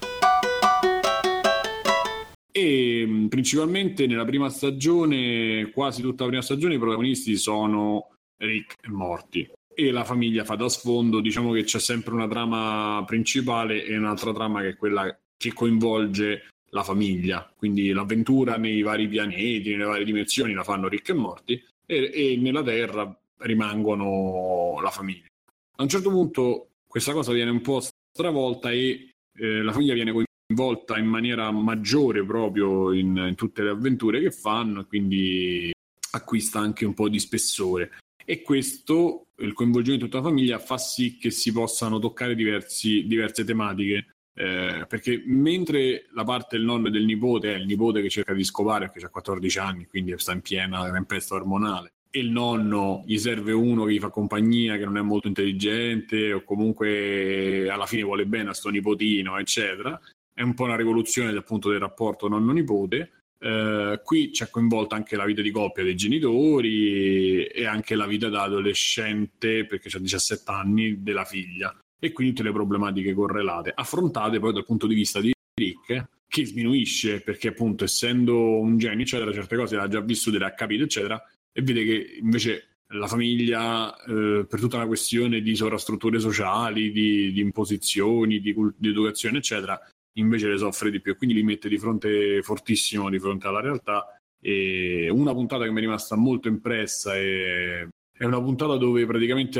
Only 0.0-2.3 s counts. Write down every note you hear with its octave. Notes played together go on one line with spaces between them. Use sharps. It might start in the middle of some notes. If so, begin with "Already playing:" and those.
B4
F#5 B5 D6
B4
F#5 B5 D6
F#4
C#5 E5 G5
F#4
C#5 E5 G5
A4
C#5 E5 B5
A4